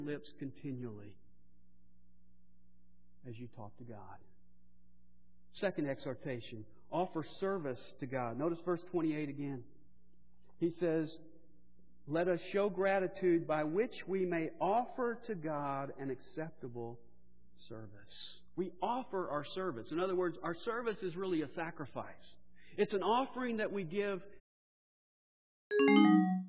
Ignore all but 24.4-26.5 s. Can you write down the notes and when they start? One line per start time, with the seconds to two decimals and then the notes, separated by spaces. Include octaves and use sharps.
25.71 G#4
25.79 C#4
25.88 G#3
25.96 D#4
26.05 F#3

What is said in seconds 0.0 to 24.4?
lips continually as you talk to God. Second exhortation offer service to God. Notice verse 28 again. He says, Let us show gratitude by which we may offer to God an acceptable service. We offer our service. In other words, our service is really a sacrifice. It's an offering that we give